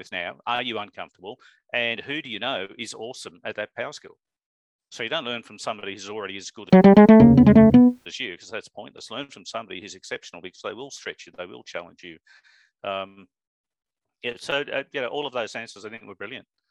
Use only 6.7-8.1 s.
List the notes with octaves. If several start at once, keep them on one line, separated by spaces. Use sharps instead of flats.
F#3
G3
G#3
A3
F1 D#2 C#3 A#3
B3
G#3
A3
B3